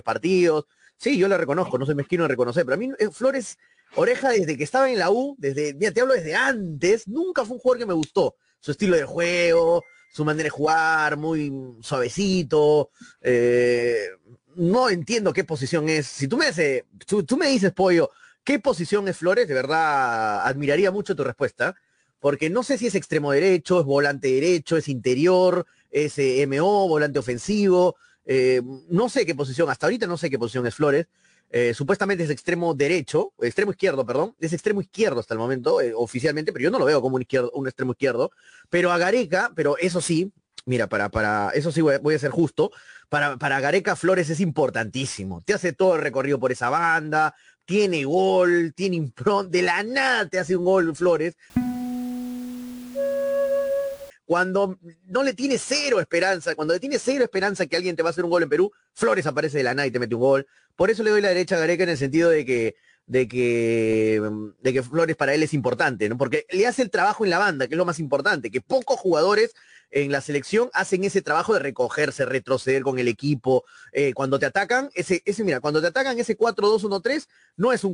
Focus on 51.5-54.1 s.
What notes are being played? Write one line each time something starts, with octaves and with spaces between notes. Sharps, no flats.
B3
C#5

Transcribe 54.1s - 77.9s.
cuando no le tiene cero esperanza, cuando le tiene cero esperanza que alguien te va a hacer un gol en Perú, Flores aparece de la nada y te mete un gol. Por eso le doy la derecha a Gareca en el sentido de que de que, de que Flores para él es importante, ¿no? Porque le hace el trabajo en la banda, que es lo más importante, que pocos jugadores en la selección hacen ese trabajo de recogerse, retroceder con el equipo. Eh, cuando te atacan, ese, ese, mira, cuando te atacan ese 4-2-1-3, no es un